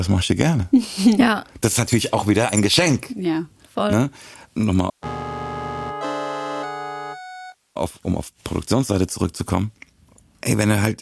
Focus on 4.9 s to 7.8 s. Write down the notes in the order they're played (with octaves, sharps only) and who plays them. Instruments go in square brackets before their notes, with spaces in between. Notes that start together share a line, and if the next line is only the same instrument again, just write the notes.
[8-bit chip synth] D#2 B2 [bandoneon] D3 G#4
[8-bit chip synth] D4 C5 E5
F#5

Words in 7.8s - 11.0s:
auf, um auf Produktionsseite zurückzukommen. Ey, wenn du halt